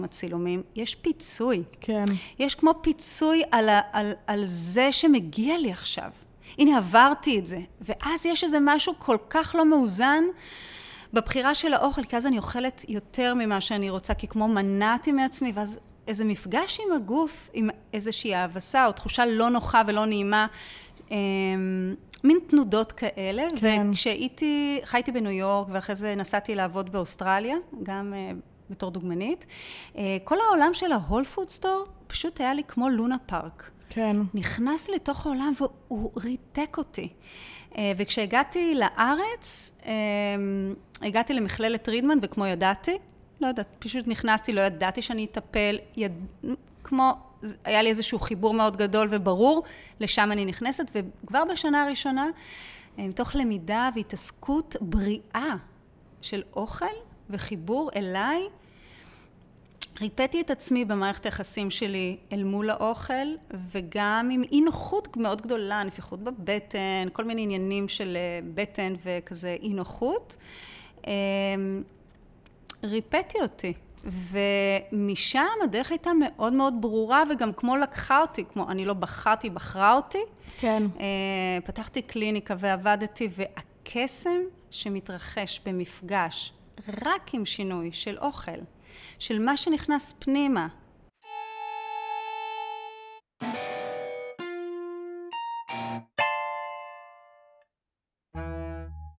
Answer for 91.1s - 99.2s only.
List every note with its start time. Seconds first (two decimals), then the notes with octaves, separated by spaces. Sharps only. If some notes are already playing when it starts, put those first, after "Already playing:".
91.25 A4 G#5
93.41 D3 A#3 B3 E5 G5 A5
93.54 B4 D5 D#5 F#5 G5
94.40 F4
95.33 A#5
95.69 A#2 E5 G5 A#5
96.19 D5 F5 A5 C6
98.35 D#2 E3 G#5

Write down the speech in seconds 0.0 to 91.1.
הצילומים יש פיצוי. כן. יש כמו פיצוי על, ה, על, על זה שמגיע לי עכשיו. הנה, עברתי את זה. ואז יש איזה משהו כל כך לא מאוזן. בבחירה של האוכל, כי אז אני אוכלת יותר ממה שאני רוצה, כי כמו מנעתי מעצמי, ואז איזה מפגש עם הגוף, עם איזושהי האבסה או תחושה לא נוחה ולא נעימה, אה, מין תנודות כאלה. כן. וכשהייתי, חייתי בניו יורק, ואחרי זה נסעתי לעבוד באוסטרליה, גם אה, בתור דוגמנית, אה, כל העולם של ה whole food store פשוט היה לי כמו לונה פארק. כן. נכנסתי לתוך העולם והוא ריתק אותי. אה, וכשהגעתי לארץ, אה, הגעתי למכללת רידמן, וכמו ידעתי, לא יודעת, פשוט נכנסתי, לא ידעתי שאני אטפל, יד... כמו, היה לי איזשהו חיבור מאוד גדול וברור, לשם אני נכנסת, וכבר בשנה הראשונה, אה, מתוך למידה והתעסקות בריאה של אוכל וחיבור אליי, ריפאתי את עצמי במערכת היחסים שלי אל מול האוכל, וגם עם אי נוחות מאוד גדולה, נפיחות בבטן, כל מיני עניינים של אה, בטן וכזה אי נוחות. אמ, ריפאתי אותי. ומשם הדרך הייתה מאוד מאוד ברורה, וגם כמו לקחה אותי, כמו אני לא בחרתי, בחרה אותי. כן. אה, פתחתי קליניקה ועבדתי, והקסם שמתרחש במפגש רק עם שינוי של אוכל, של מה שנכנס פנימה,